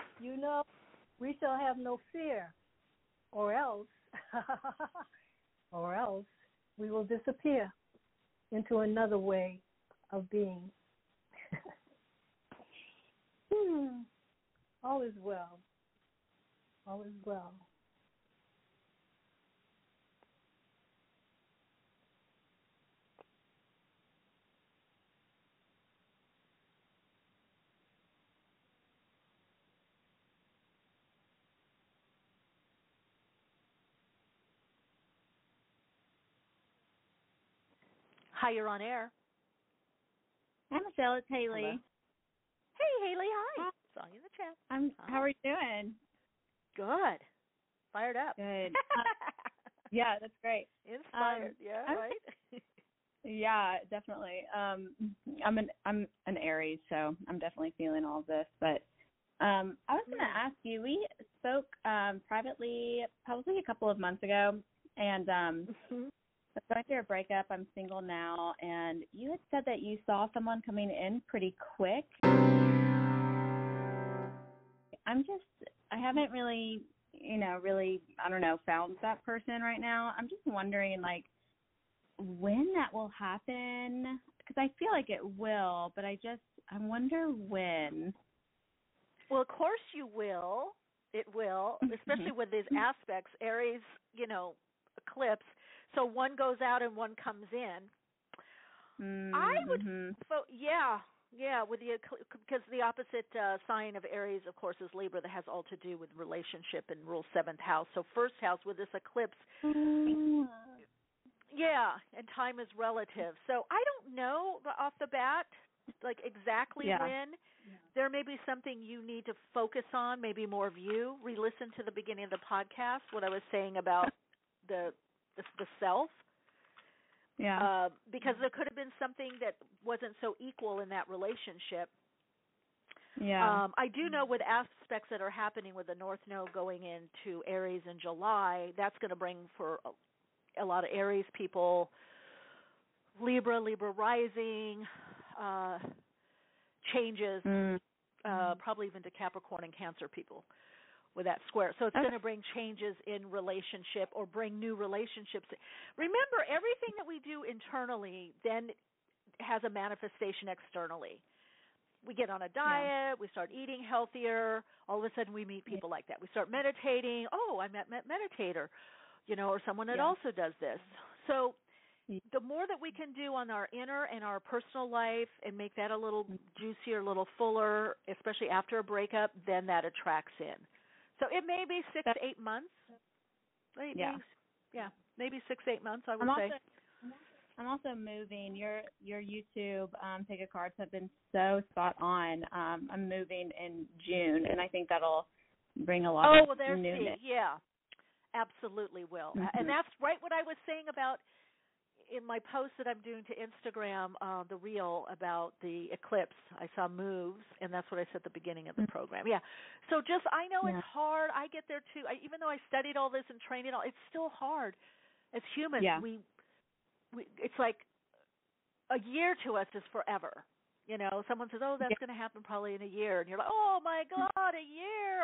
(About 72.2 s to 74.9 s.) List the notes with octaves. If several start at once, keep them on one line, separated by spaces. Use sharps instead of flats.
C3 F#3 G3 B3 C4 D4